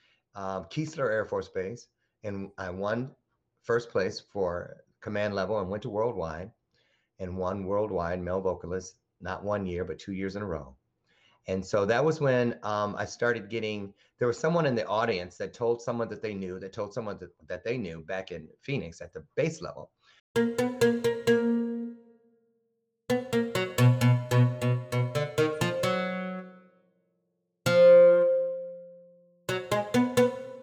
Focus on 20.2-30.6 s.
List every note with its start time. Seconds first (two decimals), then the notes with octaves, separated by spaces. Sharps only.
20.36 A#3
20.58 B3
20.81 A#3
21.04 A#3
21.27 A#3
23.10 B3
23.33 A#3
23.55 F#3
23.78 B2
24.01 B2
24.31 B2
24.62 B2
24.92 B2
25.15 D3
25.38 D#3
25.61 F3
25.83 F#3
27.66 F3
29.49 F#3
29.72 G#3
29.94 B3
30.17 B3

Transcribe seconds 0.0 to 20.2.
um, Keesler Air Force Base. And I won first place for command level and went to worldwide and won worldwide male vocalist, not one year, but two years in a row. And so that was when um, I started getting. There was someone in the audience that told someone that they knew, that told someone that, that they knew back in Phoenix at the base level.